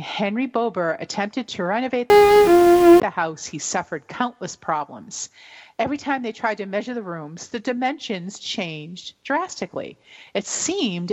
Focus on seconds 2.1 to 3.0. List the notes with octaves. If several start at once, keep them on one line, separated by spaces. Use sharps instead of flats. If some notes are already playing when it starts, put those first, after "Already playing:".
Already playing: G#4
F4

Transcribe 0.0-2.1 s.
Henry Bober attempted to renovate